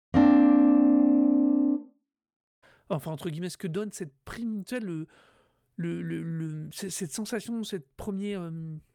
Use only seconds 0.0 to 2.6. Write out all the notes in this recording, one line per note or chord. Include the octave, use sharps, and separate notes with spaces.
A#3 C4 D4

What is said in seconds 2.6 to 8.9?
Enfin, entre guillemets, ce que donne cette prime, tu le, le, cette sensation, cette première, euh,